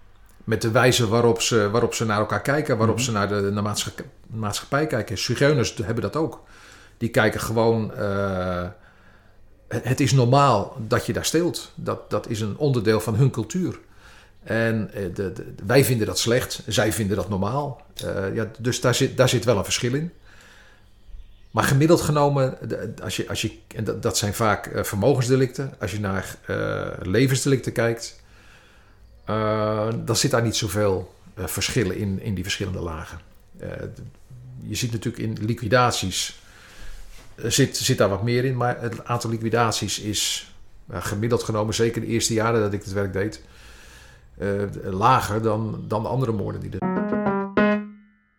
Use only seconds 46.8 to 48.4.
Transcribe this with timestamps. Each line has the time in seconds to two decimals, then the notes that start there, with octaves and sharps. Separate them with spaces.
46.82 F#3
46.96 G#3
47.12 G#3
47.26 G3
47.57 G#3